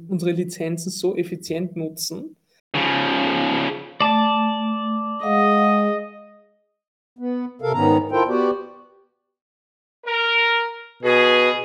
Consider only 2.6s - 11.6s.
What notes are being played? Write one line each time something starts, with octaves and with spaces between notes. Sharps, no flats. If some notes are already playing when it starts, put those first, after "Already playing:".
C#3 F3
A3 D5 A5
G#3 D#5 F5 F#5
B3
C3 A4 A#4 F5
G#2 D#3 B3 C#4 A#5
E4 F4 A4 A#4 C5 G5
B3 F#4 G4 D5
A#4
B2 G#4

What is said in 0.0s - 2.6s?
unsere Lizenzen so effizient nutzen,